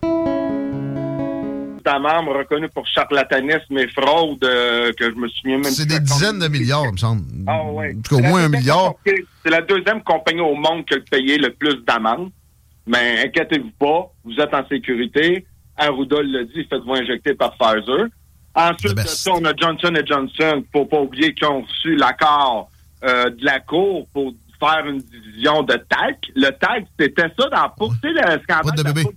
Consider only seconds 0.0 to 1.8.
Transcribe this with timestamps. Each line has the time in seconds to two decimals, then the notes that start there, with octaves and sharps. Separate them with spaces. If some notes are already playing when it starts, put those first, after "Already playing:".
0.03 E4
0.26 C#4
0.49 G#3
0.73 C#3
0.96 E4
1.19 C#4
1.43 G#3